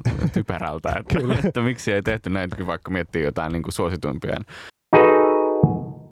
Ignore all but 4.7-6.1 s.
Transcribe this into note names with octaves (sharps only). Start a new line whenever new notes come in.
D#4 F#4 G#4 A4 B4